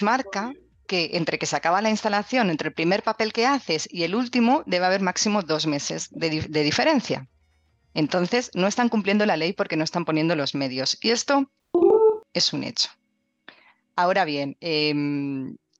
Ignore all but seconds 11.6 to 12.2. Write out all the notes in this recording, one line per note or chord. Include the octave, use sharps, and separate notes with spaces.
F4
G4
A4